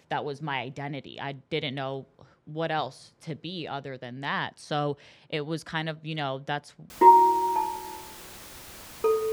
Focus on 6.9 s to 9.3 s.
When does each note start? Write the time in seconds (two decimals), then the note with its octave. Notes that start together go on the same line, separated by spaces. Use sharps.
7.01 E4 F#4 A#5
7.56 A5
9.04 A4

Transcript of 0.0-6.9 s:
That was my identity. I didn't know what else to be other than that. So it was kind of, you know, that's